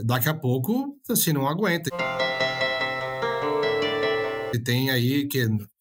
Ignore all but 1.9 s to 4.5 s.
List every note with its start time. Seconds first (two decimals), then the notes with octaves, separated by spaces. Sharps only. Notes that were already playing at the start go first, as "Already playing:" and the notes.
Already playing: F3
1.99 C3 F5
2.19 C3 E5
2.40 C3 E5
2.60 C3 E5
2.80 C3 E5
3.01 C3
3.22 A#3
3.42 D3
3.62 A2 E5
3.82 A2 D5
4.02 C3 E5
4.24 C3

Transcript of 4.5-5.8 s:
E tem aí que